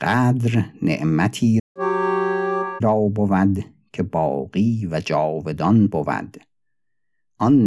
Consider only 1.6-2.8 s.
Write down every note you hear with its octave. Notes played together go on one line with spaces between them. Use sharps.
F#3 G4 C#5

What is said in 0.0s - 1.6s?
قدر نعمتی